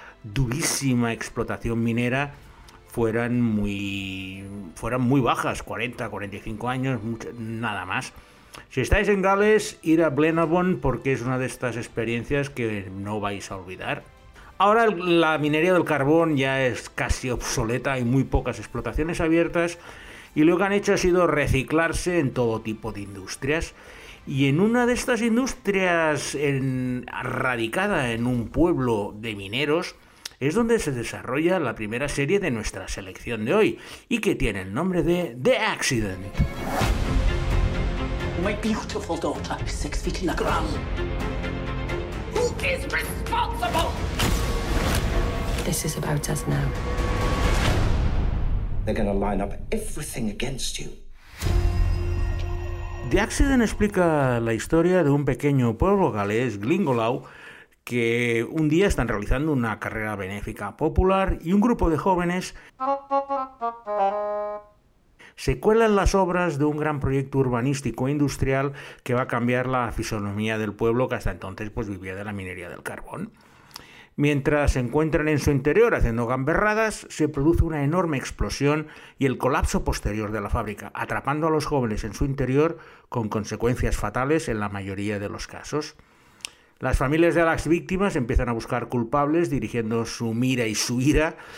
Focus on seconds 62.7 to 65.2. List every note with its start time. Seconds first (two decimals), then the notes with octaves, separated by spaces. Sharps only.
62.80 C4
62.86 C#4
63.11 C#4
63.30 C#4
63.36 C4
63.61 A#3
63.86 G#3
63.98 G3
64.10 G#3